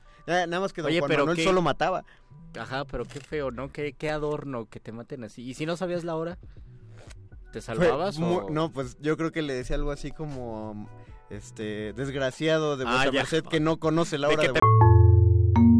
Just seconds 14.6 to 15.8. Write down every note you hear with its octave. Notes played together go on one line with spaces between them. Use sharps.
A2
F2
A#3